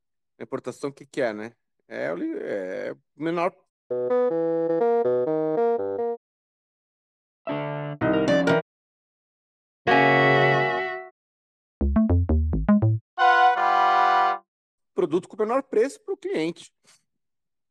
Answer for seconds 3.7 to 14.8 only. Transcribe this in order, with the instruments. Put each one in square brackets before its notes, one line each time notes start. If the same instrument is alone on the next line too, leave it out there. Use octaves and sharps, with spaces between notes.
[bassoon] B2
B3
E3
E3
A#3
B2
D#3
A#3
G2
A#3
[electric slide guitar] D3 D4 E5
[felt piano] C2 D#3 D#5
[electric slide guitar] A#4
[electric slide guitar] F3 C#4 [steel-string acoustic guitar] D5
[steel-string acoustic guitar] D#3 E3 [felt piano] A#4
[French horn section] C#3 [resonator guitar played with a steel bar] A#3 C#4 [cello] F#4 E5
[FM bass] C#2
A3
F2
D#2
G#1
G#3
A2
[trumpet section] F4 B4 F#5
G3 F4 G4 B4 F#5